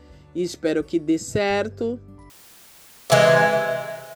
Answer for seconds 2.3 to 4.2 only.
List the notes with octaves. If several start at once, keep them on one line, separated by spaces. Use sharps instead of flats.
C3 E3 G#3